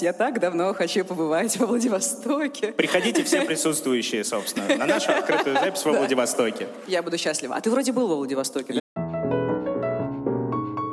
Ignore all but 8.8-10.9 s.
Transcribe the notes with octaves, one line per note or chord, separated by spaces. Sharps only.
E2 E5
E5
B2 G#3 C#4
B4
B1 B4
C#5
B2 G#3 B3
E5
C#2
B2 G3 A#3 C#4
G#2 C#6
C#6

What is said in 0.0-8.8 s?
Я так давно хочу побывать во Владивостоке. Приходите все присутствующие, собственно, на нашу открытую запись во Владивостоке. Я буду счастлива. А ты вроде был во Владивостоке, да?